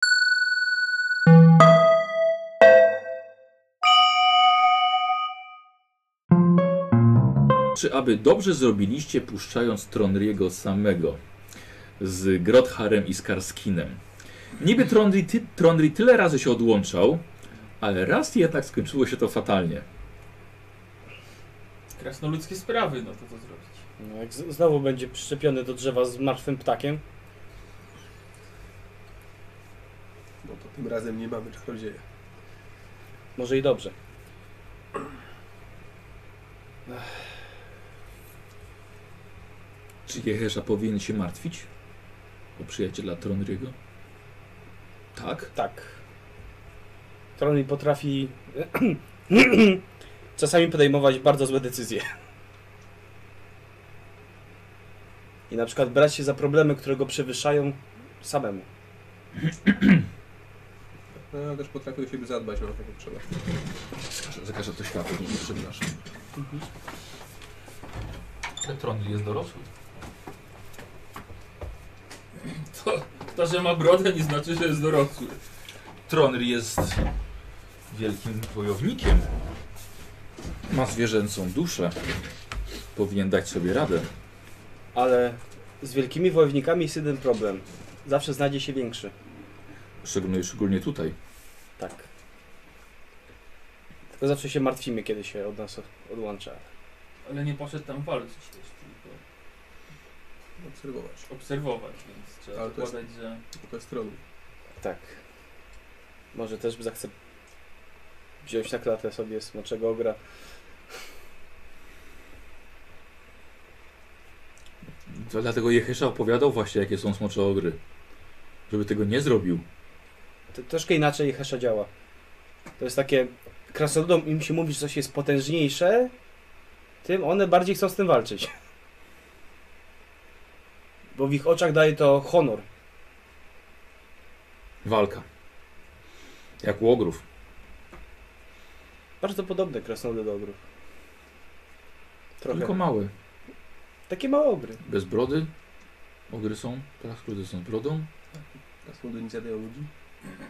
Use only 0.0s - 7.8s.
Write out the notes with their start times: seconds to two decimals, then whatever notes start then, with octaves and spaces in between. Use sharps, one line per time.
0.02 F#6
1.27 E3
1.60 E5 D#6
2.61 C5 E5
3.83 F#5 D#6 D7 F#7
6.31 F3
6.58 C#5
6.92 A#2
7.16 C2
7.36 C#2
7.50 C5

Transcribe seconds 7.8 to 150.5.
czy aby dobrze zrobiliście puszczając Tronriego samego z Grotharem i Skarskinem. Niby Tronri, ty, Tronri tyle razy się odłączał, ale raz jednak skończyło się to fatalnie. Krasnoludzkie sprawy, no to co zrobić? No, jak z- znowu będzie przyczepiony do drzewa z martwym ptakiem, No to tym razem nie mamy czarodzieja. może i dobrze. Czy Jehesza powinien się martwić o przyjaciela Tronrygo? Tak? Tak. Trony potrafi czasami podejmować bardzo złe decyzje. I na przykład brać się za problemy, które go przewyższają samemu. No, ja też potrafię o siebie zadbać, no tak jak trzeba. Zakażę, to światło, nie przepraszam. Ale Tronry jest dorosły. To, to, że ma brodę nie znaczy, że jest dorosły. Tronry jest wielkim wojownikiem. Ma zwierzęcą duszę. Powinien dać sobie radę. Ale z wielkimi wojownikami jest jeden problem. Zawsze znajdzie się większy. Szczególnie, szczególnie tutaj. Tak. Tylko zawsze się martwimy, kiedy się od nas odłącza. Ale nie poszedł tam walczyć też, tylko Obserwować. obserwować, więc trzeba Ale to jest- zakładać, że... Tylko strony. Tak. Może też zachce wziąć na klatę sobie smoczego ogra. To dlatego Jehesza opowiadał właśnie, jakie są smocze ogry. Żeby tego nie zrobił. To troszkę inaczej Hesza działa. To jest takie... Krasnoludom im się mówi, że coś jest potężniejsze, tym one bardziej chcą z tym walczyć. Bo w ich oczach daje to honor. Walka. Jak u ogrów. Bardzo podobne krasnoludy do ogrów. Trochę. Tylko małe. Takie małe ogry. Bez brody. Ogry są. Teraz ogry są z brodą. Krasnoludy nic jadają ludzi.